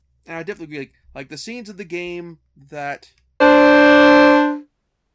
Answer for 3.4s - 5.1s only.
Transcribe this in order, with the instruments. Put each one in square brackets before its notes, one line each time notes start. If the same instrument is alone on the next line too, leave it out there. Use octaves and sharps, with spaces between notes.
[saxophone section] D4 C5